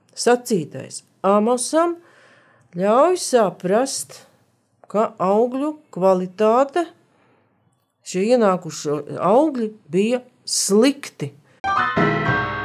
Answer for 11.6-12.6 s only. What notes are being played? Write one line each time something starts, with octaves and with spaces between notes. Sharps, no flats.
G5 D6
C6 D#6 E6 F#6 A6 A#6
B1 D#3 G#3 E4 C6 E6
C2 G#2 C#6 G6